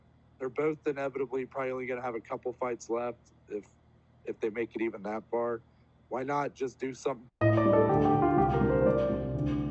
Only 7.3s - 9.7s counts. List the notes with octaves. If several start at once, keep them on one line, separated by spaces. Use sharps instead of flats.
A2 D#5
D5
G3
A4
D2 G4
G4
D2
F4
C2 G4
A#4
C2
C5
C5
C2 D5
C2
D2